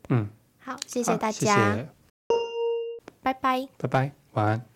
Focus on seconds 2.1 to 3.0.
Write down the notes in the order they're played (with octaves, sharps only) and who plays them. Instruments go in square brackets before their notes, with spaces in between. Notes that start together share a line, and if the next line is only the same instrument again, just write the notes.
[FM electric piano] A#4